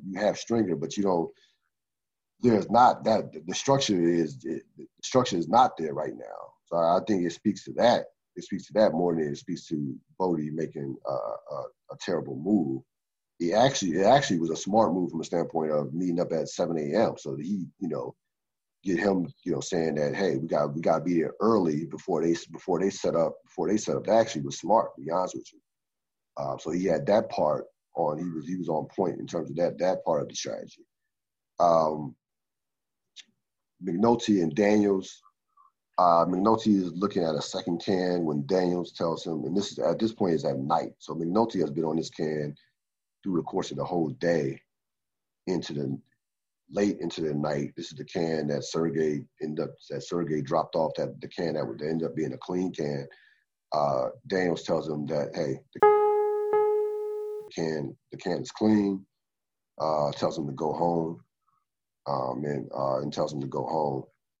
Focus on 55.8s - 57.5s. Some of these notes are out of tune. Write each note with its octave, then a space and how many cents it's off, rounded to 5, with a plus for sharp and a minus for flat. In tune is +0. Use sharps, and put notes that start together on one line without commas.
G#4 +15
G#4 +30